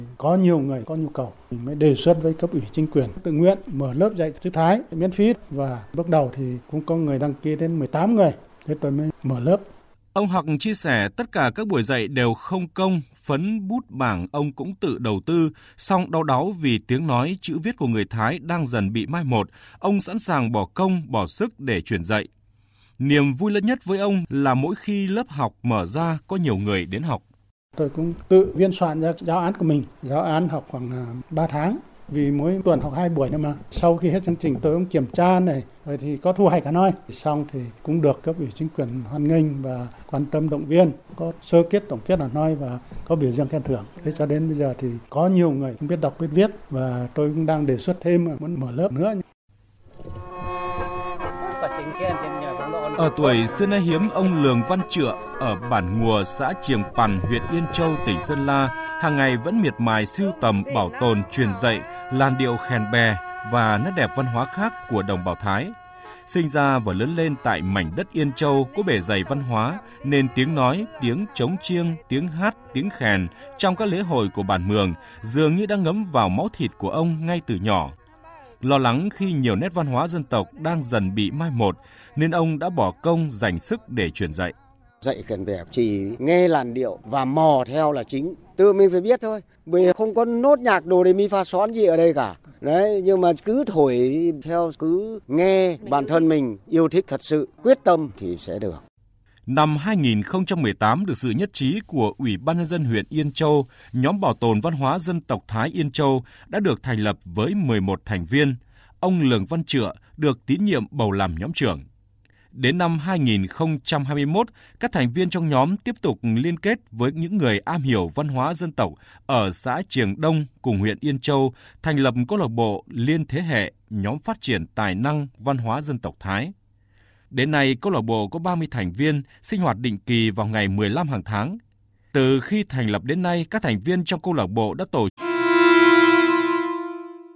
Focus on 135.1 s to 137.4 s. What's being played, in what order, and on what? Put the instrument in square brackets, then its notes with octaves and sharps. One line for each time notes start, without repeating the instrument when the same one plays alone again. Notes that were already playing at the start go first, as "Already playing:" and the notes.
[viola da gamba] E4 F4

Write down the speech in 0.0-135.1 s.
có nhiều người có nhu cầu. Mình mới đề xuất với cấp ủy chính quyền tự nguyện mở lớp dạy chữ Thái miễn phí. Và bước đầu thì cũng có người đăng ký đến 18 người. Thế tôi mới mở lớp. Ông Học chia sẻ tất cả các buổi dạy đều không công, phấn bút bảng. Ông cũng tự đầu tư, song đau đáu vì tiếng nói chữ viết của người Thái đang dần bị mai một, ông sẵn sàng bỏ công, bỏ sức để truyền dạy. Niềm vui lớn nhất với ông là mỗi khi lớp học mở ra, có nhiều người đến học. tôi cũng tự biên soạn ra giáo án của mình. Giáo án học khoảng à, 3 tháng. Vì mỗi tuần học hai buổi nữa mà. Sau khi hết chương trình, tôi cũng kiểm tra này. Rồi thì có thu hoạch cả nói? Xong thì cũng được cấp ủy chính quyền hoan nghênh và quan tâm động viên. Có sơ kết, tổng kết là nói và có biểu dương khen thưởng. Thế cho đến bây giờ thì có nhiều người cũng biết đọc, biết viết. Và tôi cũng đang đề xuất thêm à, muốn mở lớp nữa. Ở tuổi xưa nay hiếm, ông Lường Văn Trựa ở bản Ngùa, xã Triềng Pằn, huyện Yên Châu, tỉnh Sơn La, hàng ngày vẫn miệt mài sưu tầm, bảo tồn, truyền dạy, làn điệu khen bè và nét đẹp văn hóa khác của đồng bào Thái. Sinh ra và lớn lên tại mảnh đất Yên Châu có bề dày văn hóa, nên tiếng nói, tiếng trống chiêng, tiếng hát, tiếng khèn trong các lễ hội của bản Mường dường như đã ngấm vào máu thịt của ông ngay từ nhỏ. Lo lắng khi nhiều nét văn hóa dân tộc đang dần bị mai một, nên ông đã bỏ công dành sức để truyền dạy. dạy cần bè chỉ nghe làn điệu và mò theo là chính. Tự mình phải biết thôi. Vì không có nốt nhạc đồ để mi pha xón gì ở đây cả. Đấy nhưng mà cứ thổi theo cứ nghe bản thân mình yêu thích thật sự quyết tâm thì sẽ được. Năm 2018 được sự nhất trí của Ủy ban nhân dân huyện Yên Châu, nhóm bảo tồn văn hóa dân tộc Thái Yên Châu đã được thành lập với 11 thành viên. Ông Lường Văn Trựa được tín nhiệm bầu làm nhóm trưởng. Đến năm 2021, các thành viên trong nhóm tiếp tục liên kết với những người am hiểu văn hóa dân tộc ở xã Triềng Đông cùng huyện Yên Châu, thành lập câu lạc bộ liên thế hệ, nhóm phát triển tài năng văn hóa dân tộc Thái. Đến nay, câu lạc bộ có 30 thành viên, sinh hoạt định kỳ vào ngày 15 hàng tháng. Từ khi thành lập đến nay, các thành viên trong câu lạc bộ đã tổ